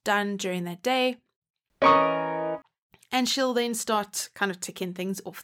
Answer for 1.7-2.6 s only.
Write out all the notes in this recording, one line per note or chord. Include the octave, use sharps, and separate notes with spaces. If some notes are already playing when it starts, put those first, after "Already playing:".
E3 C#4 A#4 D#5 C#6 D#6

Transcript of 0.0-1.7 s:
done during that day.